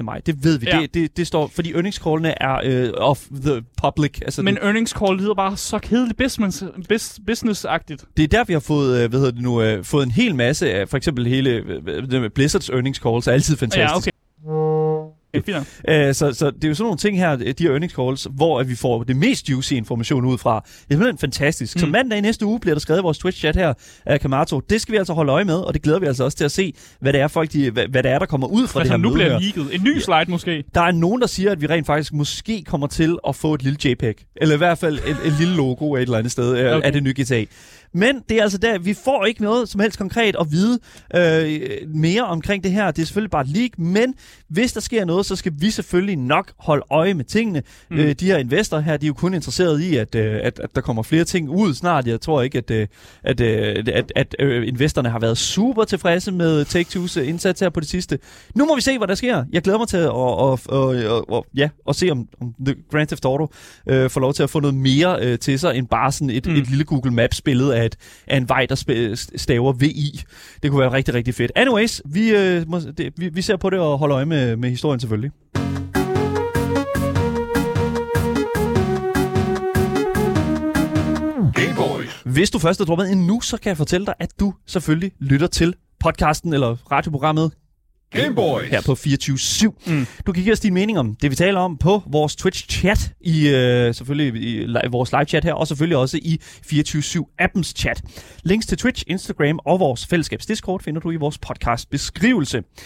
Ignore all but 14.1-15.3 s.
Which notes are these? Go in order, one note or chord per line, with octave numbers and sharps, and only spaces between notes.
D#3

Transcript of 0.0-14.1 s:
maj. Det ved vi. Ja. Det, det, det står, fordi earnings callene er øh, of the public. Altså, Men den, earnings call lyder bare så kedeligt business, bus, business-agtigt. det er der, vi har fået, øh, hvad hedder det nu, øh, fået en hel masse af, for eksempel hele øh, med Blizzards earnings calls er altid fantastiske.